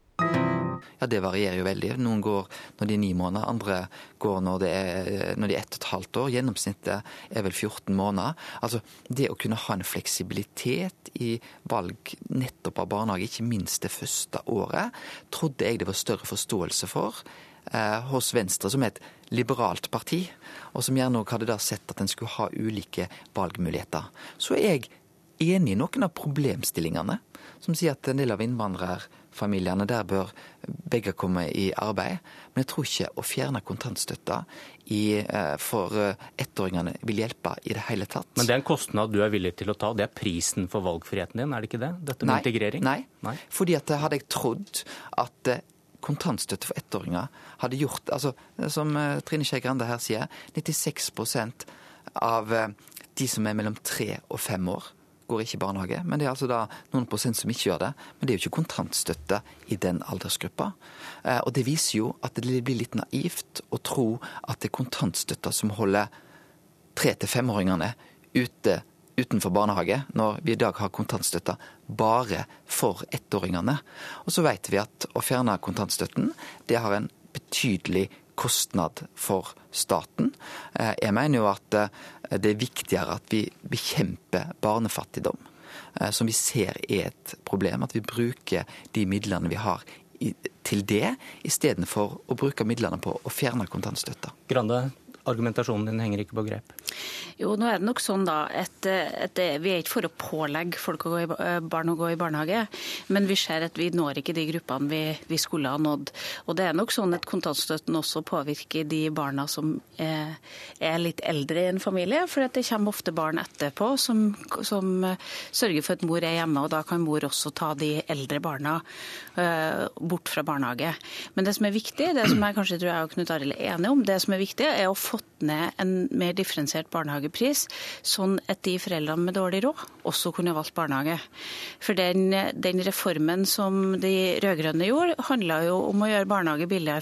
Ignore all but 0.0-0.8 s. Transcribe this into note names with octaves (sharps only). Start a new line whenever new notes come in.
E3 F3 E4 D#6 A#6
G2 C3